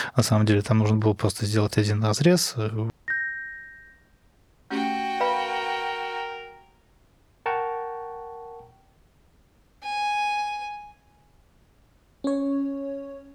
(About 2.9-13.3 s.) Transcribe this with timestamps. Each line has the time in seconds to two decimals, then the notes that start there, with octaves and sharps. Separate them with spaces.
3.08 G6 A#6
4.70 A3 C#4 F#4 G4 G5
5.20 A#4 B4 F5 B5
7.46 A#4 F#5 G5 A5 A#5 C#6
9.83 G#5
12.24 C#4 C#5